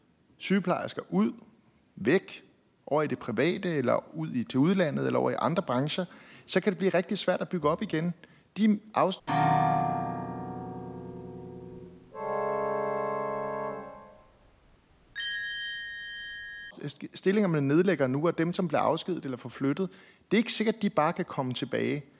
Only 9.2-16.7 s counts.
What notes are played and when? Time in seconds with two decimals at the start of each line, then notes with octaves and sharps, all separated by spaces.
9.27 F2 B2 D#3 F#3 D4 F4
12.13 C#3 G3 G#3 A4 C5 C#5
15.16 G#6 A#6 G7